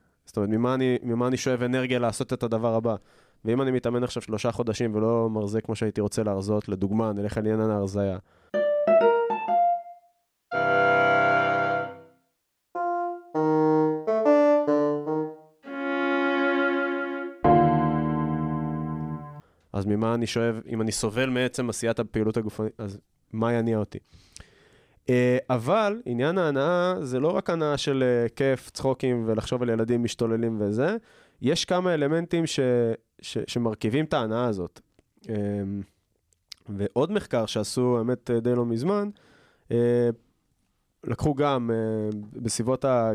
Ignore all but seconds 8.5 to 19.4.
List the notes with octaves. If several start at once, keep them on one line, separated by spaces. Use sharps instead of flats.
D5
E5
A#4
A5
F5
G2 C3 E3 B4 F5
F4
D#3
A3
D4
D3
D#3
C#4 F4
D#2 D3 F4